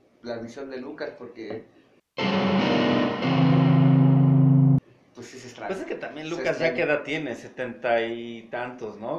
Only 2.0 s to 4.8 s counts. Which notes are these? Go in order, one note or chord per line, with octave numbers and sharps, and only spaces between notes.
F#3 G3 E4 G#4 A4 C5
A3 B3 D4 D#4 F4 A#4
C#3 E3 C4 F#4 C5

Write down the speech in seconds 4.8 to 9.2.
pues sí se extraña. Pues es que también Lucas ya qué edad tiene, setenta y tantos, ¿no?